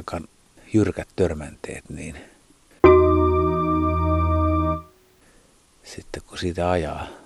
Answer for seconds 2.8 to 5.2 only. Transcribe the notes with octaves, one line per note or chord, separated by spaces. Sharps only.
E2 D#4 F#4 D6